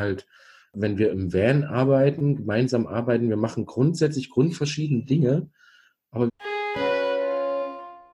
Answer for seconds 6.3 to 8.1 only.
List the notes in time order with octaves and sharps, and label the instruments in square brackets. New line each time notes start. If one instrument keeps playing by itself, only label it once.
[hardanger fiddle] G#4
[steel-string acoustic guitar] C#4 [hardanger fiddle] F#4 B4
[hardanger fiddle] F4